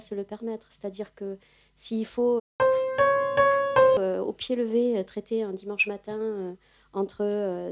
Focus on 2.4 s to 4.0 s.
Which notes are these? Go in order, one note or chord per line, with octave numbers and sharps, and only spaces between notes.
C5
C#5
C#5
C5